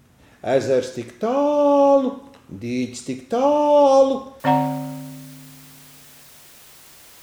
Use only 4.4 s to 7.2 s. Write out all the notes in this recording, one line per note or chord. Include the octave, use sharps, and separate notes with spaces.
D3 C4 D5 F#5 A#5